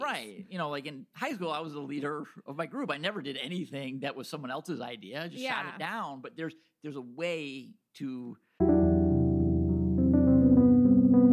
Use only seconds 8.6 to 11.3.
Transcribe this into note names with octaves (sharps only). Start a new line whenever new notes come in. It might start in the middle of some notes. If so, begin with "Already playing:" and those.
Already playing: E2 F#3 E4 F#4 G4
D4
E2
C3
E2
F#3
E2 C4
D4
C3 C4
B3
G2 B3
G3 C4
B3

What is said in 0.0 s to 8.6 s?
Right. You know, like in high school, I was the leader of my group. I never did anything that was someone else's idea. I just shot it down. But there's there's a way to